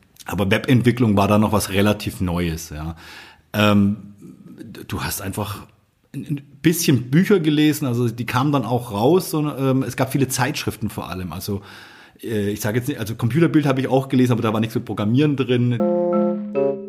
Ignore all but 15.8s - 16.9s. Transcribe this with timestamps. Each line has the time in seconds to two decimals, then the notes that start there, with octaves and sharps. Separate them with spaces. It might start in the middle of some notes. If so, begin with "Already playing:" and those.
Already playing: F3 G#3
16.13 G#3
16.55 C#3 G4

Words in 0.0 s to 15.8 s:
aber Webentwicklung war da noch was relativ Neues. Ja. Ähm, du hast einfach ein bisschen Bücher gelesen, also die kamen dann auch raus. Und, ähm, es gab viele Zeitschriften vor allem. Also ich sage jetzt nicht, also Computerbild habe ich auch gelesen, aber da war nichts mit Programmieren drin.